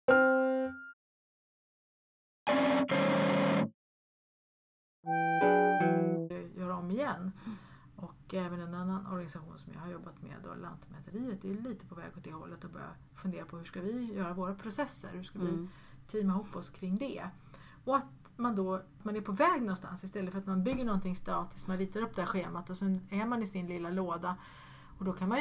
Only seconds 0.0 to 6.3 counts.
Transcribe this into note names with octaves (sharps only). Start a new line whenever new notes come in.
C4 F6
F#2 C4 C#4 D5 G#5
A2 D#3 G3 C#4 C5 C#5
E3 G5
F#3 D4 G#4 B4
E3 F#3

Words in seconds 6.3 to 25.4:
göra om igen. Mm. Och även en annan organisation som jag har jobbat med, då, Lantmäteriet, är lite på väg åt det hållet och börja fundera på hur ska vi göra våra processer? Hur ska vi mm. teama ihop oss kring det? Och att man då man är på väg någonstans istället för att man bygger någonting statiskt, man ritar upp det här schemat och sen är man i sin lilla låda och då kan man